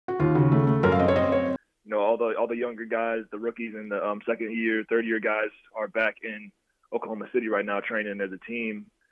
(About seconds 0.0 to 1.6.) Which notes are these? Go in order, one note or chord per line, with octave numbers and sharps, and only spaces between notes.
F#4
D#2 F4
C#3 F#4
A3
A3
F#2 A#4
F5
C4 D#5
C#5
C4 D#5
C#5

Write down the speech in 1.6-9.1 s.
you know all the all the younger guys, the rookies and the um, second year, third year guys are back in Oklahoma City right now training as a team,